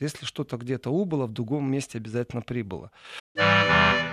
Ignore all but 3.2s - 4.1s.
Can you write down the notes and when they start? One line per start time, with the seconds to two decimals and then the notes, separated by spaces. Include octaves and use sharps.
3.37 G#2 E3 G3 D5
3.67 E2 C3 E3 G3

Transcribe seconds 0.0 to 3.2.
Если что-то где-то убыло, в другом месте обязательно прибыло.